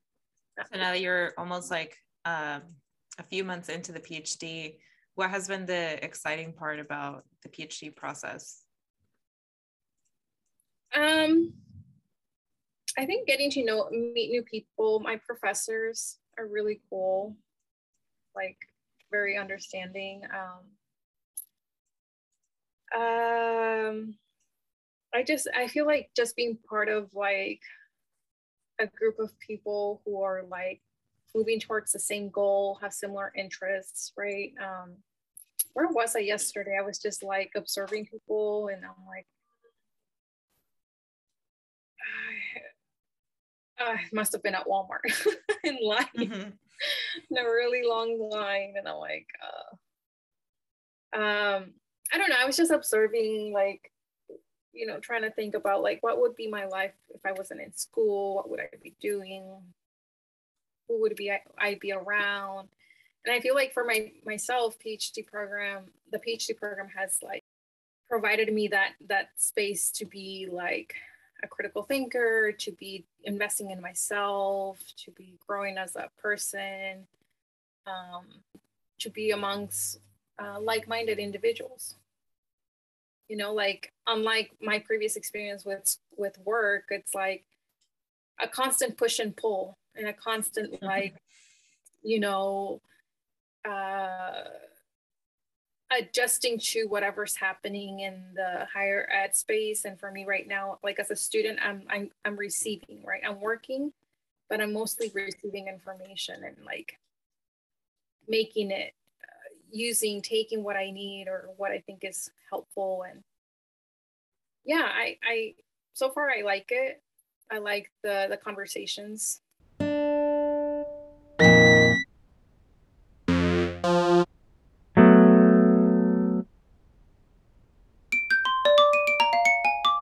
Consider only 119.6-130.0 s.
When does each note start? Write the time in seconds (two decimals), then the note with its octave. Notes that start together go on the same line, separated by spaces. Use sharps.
119.80 D4
121.40 F2 A#2 D#3 B6
123.28 F2
123.84 F3
124.97 F#3 A3 B3
128.12 D7
128.30 G6
128.45 C6
128.65 D5
128.78 D6
128.93 D#7
129.07 D7
129.20 A#5
129.33 F5
129.45 C#7
129.65 G#5
129.85 D6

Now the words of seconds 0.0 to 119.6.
So now that you're almost like um, a few months into the PhD what has been the exciting part about the PhD process? Um, I think getting to know, meet new people. My professors are really cool, like very understanding. Um, um, I just, I feel like just being part of like a group of people who are like moving towards the same goal, have similar interests, right? Um, where was I yesterday? I was just like observing people and I'm like, I, must have been at Walmart in line, mm-hmm. in a really long line. And I'm like, uh, um, I don't know. I was just observing, like, you know, trying to think about like what would be my life if I wasn't in school? What would I be doing? Who would be I, I'd be around? and i feel like for my myself phd program the phd program has like provided me that that space to be like a critical thinker to be investing in myself to be growing as a person um, to be amongst uh, like-minded individuals. You know like unlike my previous experience with with work it's like a constant push and pull and a constant like you know uh, adjusting to whatever's happening in the higher ed space. And for me right now like as a student i'm i'm, I'm receiving right? I'm working but i'm mostly receiving information and like making it uh, using taking what i need or what i think is helpful. And yeah i i so far i like it. I like the the conversations